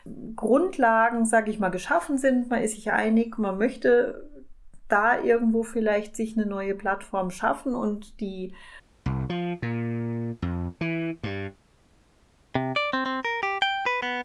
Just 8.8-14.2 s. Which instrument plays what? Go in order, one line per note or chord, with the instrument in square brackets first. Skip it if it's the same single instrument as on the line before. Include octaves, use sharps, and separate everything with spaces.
[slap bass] C2
F3
A#2
F2
E3
G2
[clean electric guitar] C3
D5
C4
C4
A#4
G4
G5
B4
B3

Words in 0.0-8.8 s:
Grundlagen, sage ich mal, geschaffen sind, man ist sich einig, man möchte da irgendwo vielleicht sich eine neue Plattform schaffen und die